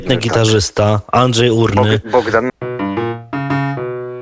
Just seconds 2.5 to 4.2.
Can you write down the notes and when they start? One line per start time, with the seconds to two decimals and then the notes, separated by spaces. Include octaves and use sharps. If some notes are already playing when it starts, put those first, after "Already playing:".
2.61 B2
2.79 G2
2.97 A#2
3.33 C#3
3.50 C#3
3.77 B2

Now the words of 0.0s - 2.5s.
Urny, tak. gitarzysta, tak. Andrzej Urny. Bogdan